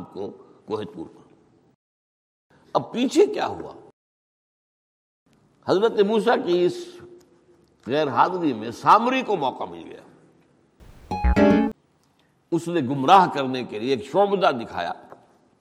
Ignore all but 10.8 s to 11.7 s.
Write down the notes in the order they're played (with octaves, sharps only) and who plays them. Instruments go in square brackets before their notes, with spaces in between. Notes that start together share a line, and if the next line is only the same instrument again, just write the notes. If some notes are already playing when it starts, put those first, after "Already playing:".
[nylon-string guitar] G#5
[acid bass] B1
[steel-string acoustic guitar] G#3 D4 [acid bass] C#4 [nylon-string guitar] G4 D5 E5
[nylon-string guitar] A3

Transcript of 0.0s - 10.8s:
کو کوہ طور پر۔ اب پیچھے کیا ہوا؟ حضرت موسیٰ کی اس غیر حاضری میں سامری کو موقع مل گیا۔